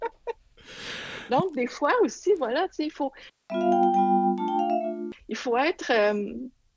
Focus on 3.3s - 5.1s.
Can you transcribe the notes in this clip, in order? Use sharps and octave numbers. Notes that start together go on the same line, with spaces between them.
G3 B3 F4 E5
F5
G5
G5
G3 B3 F4 G5
A3 D4 F4 A5
G5
F5
E5
A3 D4 F4